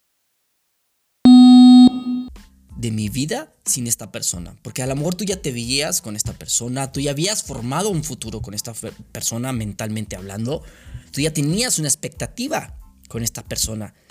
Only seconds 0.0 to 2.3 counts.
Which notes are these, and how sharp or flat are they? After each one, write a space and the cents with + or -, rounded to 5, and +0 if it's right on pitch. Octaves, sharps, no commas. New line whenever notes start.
B3 +20